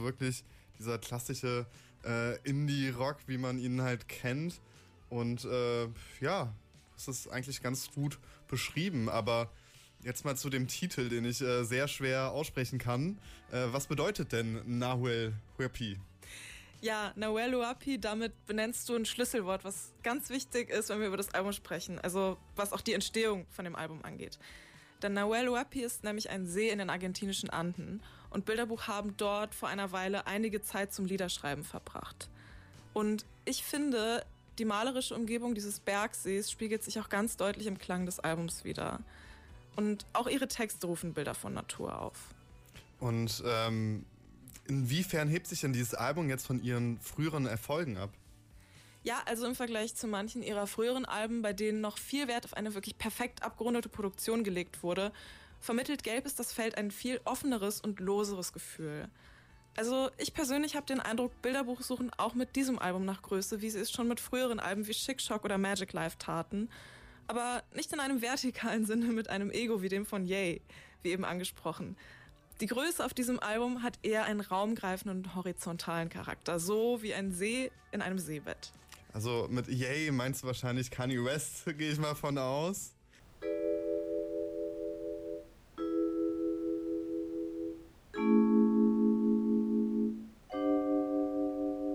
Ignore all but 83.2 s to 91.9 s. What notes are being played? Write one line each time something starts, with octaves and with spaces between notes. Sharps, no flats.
E4 G#4 B4 D5
E4 G#4 B4
A3 C#4 E4 G#4
D4 G4 C5 D#5 F#5